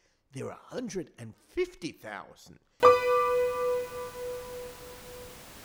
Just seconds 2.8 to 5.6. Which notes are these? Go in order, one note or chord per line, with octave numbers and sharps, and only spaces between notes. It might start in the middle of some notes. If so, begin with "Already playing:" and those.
B4 D6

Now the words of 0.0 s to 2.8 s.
There are 150,000